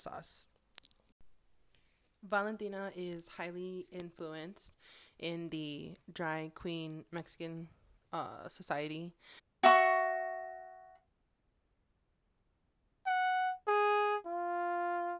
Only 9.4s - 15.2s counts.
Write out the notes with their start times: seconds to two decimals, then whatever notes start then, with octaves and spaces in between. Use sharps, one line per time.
9.63 F#4 E5 C#6
13.06 F#5
13.68 G#4
14.26 F4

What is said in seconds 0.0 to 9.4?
sauce. Valentina is highly influenced in the drag queen Mexican uh, society